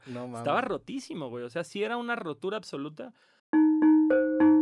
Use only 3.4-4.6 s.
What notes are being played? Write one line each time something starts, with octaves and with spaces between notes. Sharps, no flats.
D#4
D#4
C5
D#4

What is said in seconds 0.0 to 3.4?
No mames. Estaba rotísimo, güey. O sea, sí era una rotura absoluta,